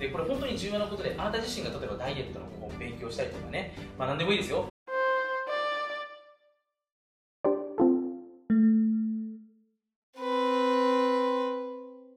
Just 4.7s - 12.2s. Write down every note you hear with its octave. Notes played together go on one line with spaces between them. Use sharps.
C5
D5
D4 G4 C5 D5
C4 F4 A4
A3
C4 B4